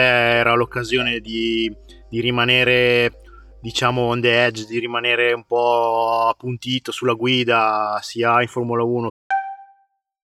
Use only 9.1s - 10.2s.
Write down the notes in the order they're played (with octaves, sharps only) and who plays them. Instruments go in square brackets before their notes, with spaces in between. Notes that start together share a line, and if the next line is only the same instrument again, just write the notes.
[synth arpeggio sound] G5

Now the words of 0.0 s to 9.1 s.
te era l'occasione di, di rimanere, diciamo, on the edge, di rimanere un po' appuntito sulla guida sia in Formula 1